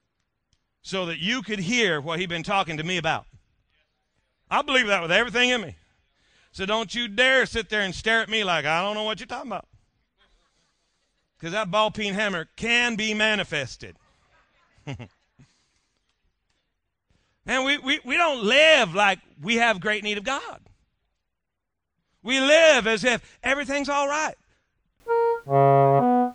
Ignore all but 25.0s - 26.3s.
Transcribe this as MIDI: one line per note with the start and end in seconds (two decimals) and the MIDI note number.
25.09 25.33 70
25.49 25.96 49
26.01 26.23 59